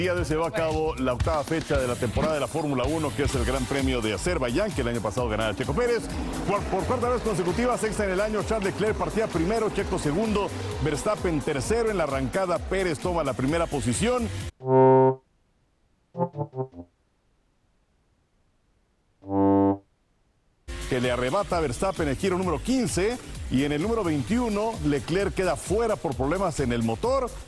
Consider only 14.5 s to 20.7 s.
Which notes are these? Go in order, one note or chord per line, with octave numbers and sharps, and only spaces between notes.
C3
C3 F3
A2 D3
C3
F2
G2